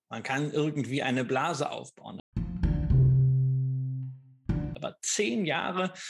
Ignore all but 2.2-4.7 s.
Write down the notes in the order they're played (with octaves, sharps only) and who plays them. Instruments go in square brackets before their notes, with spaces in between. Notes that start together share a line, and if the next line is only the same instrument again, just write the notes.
[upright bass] F3
D3
C3
D3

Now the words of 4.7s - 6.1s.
Aber zehn Jahre